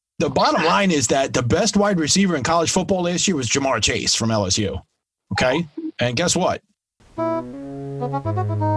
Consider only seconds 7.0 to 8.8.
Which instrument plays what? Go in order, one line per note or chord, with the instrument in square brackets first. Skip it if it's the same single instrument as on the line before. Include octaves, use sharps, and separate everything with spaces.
[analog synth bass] A#2 [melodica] E4
[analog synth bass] B2
C#3
[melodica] B3
C#4
[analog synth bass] G#2 [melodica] E4
[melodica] F#4
E4
D#4